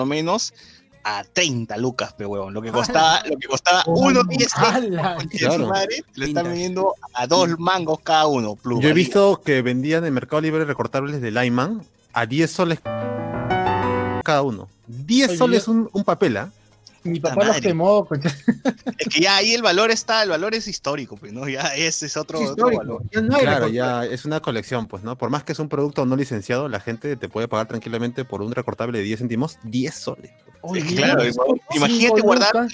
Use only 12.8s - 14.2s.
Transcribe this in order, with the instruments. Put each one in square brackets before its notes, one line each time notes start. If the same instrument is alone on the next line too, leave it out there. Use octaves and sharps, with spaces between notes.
[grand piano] A2 D5
B3
E3
B1
F#3 F#5
G2 A5
B3 B5